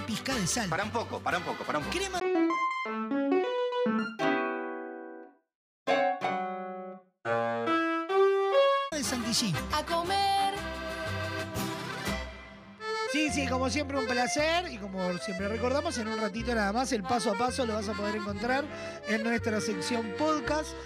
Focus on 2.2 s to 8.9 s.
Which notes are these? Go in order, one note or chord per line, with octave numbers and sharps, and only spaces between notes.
F#4
E4
C6
C6
A3
C#4
F#4
B4
B4
B4
A3
F6
B3 C#4 E4 G4
C4 C#5 D#5 F#5
F#3 G3 F#5
A#2
E4
G4
C#5